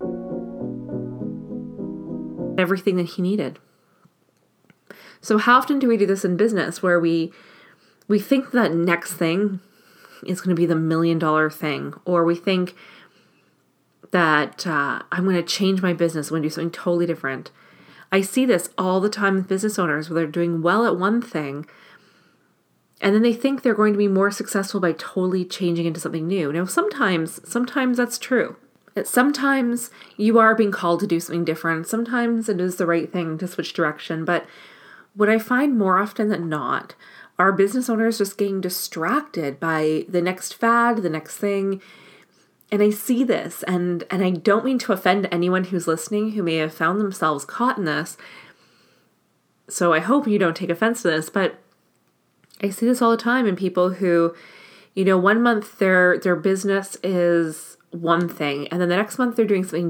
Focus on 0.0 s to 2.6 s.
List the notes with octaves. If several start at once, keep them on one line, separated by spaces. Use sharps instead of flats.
F3 A#3 C#4 F#4
F3 A#3 C#4 F#4
B2 G#3 B3 D4
B2 G#3 B3 D4
D#3 G#3 B3
D#3 G#3 B3
E3 G3 B3 D#4
E3 G3 B3 D#4
C3 F3 A#3 D4